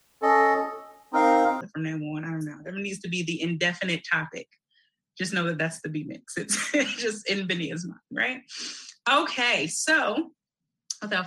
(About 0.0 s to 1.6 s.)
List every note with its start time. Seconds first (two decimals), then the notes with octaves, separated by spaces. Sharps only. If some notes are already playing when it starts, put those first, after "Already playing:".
0.22 C#4 A4 D#5
1.13 C4 D#4 A#4 F5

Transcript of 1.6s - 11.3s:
it from now on. I don't know. There needs to be the indefinite topic. Just know that that's the B mix. It's just in Benia's mind, right? Okay, so without